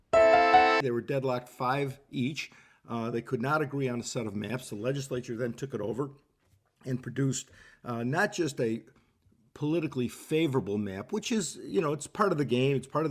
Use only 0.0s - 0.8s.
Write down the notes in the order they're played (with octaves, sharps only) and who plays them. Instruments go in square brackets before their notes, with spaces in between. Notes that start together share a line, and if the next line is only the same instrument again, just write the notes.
[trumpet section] C4 E4 A4 [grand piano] E5
[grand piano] F5
F#5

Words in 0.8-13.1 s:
They were deadlocked, five each. Uh, they could not agree on a set of maps. The legislature then took it over and produced uh, not just a politically favorable map, which is, you know, it's part of the game, it's part of